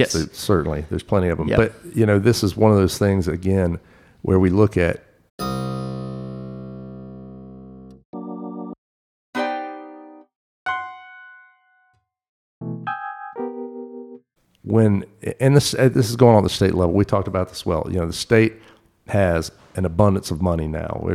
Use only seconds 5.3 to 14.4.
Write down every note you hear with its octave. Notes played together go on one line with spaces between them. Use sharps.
C2 D#6
F#3 A#3 D4
B3 D#4 G4 C5 D5 G5
F#5 C6
B2 E3 A3
G5 G#5 D#6 E6 G6 G#6
B3 G4 A#4